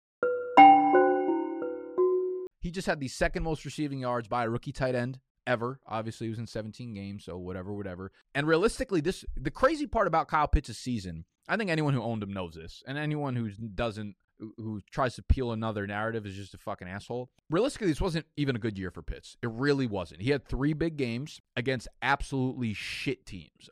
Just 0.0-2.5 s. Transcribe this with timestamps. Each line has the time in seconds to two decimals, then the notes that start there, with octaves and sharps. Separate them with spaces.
0.23 B4
0.57 D4 G5 B5
0.93 F#4 C5
1.28 E4
1.62 B4
1.98 F#4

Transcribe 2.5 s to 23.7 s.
He just had the second most receiving yards by a rookie tight end ever. Obviously, he was in 17 games, so whatever, whatever. And realistically, this the crazy part about Kyle Pitts' season, I think anyone who owned him knows this, and anyone who doesn't who, tries to peel another narrative is just a fucking asshole. Realistically, this wasn't even a good year for Pitts. It really wasn't. He had three big games against absolutely shit teams.